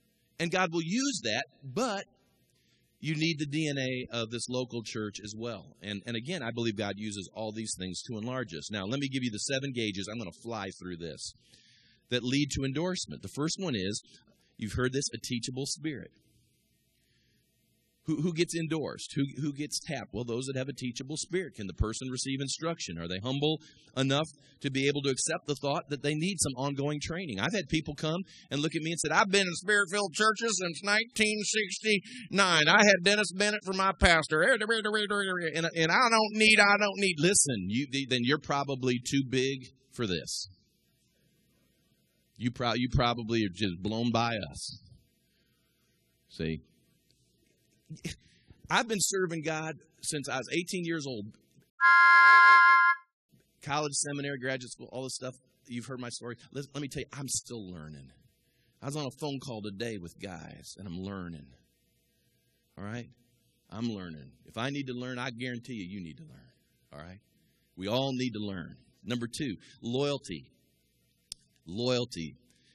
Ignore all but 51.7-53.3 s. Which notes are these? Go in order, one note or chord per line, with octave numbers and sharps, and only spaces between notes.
C6 F6 G#6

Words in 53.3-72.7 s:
College, seminary, graduate school, all this stuff. You've heard my story. Let, let me tell you, I'm still learning. I was on a phone call today with guys, and I'm learning. All right? I'm learning. If I need to learn, I guarantee you, you need to learn. All right? We all need to learn. Number two, loyalty. Loyalty.